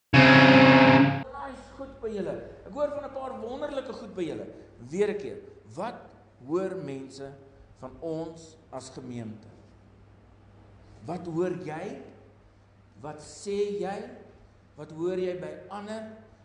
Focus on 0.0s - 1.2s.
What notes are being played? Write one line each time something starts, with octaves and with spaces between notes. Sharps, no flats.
C#3 C4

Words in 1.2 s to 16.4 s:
nice goed by julle. Ek hoor van 'n paar wonderlike goed by julle. Weer 'n keer, wat hoor mense van ons as gemeente? Wat hoor jy? Wat sê jy? Wat hoor jy by ander?